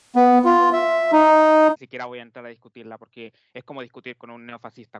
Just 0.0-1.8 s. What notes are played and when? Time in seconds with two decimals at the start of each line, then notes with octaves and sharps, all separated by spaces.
0.16 B3
0.45 F4
0.73 E5
1.12 D#4